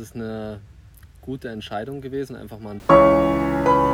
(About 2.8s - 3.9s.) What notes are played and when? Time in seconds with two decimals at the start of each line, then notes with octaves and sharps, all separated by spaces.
2.89 C#2 C#3 E3 C#5 C#6
3.66 B4 B5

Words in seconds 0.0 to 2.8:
ist eine gute Entscheidung gewesen, einfach mal einen